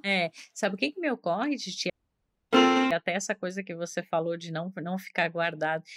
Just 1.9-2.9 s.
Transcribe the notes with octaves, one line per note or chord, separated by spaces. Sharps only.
C4 F4 A4 A#4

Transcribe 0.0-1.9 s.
É, sabe o que que me ocorre, Titi?